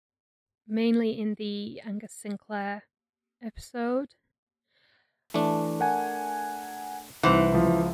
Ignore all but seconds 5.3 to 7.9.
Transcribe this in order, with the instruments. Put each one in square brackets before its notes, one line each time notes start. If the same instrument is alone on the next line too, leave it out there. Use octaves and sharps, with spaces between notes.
[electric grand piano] E3 [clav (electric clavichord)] A3 D4
[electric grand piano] A#4 F#5 G#5
[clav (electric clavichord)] C2 C5 F#5 [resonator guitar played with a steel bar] E3 [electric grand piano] D#4
[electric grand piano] C#2 F3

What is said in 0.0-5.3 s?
mainly in the Angus Sinclair episode.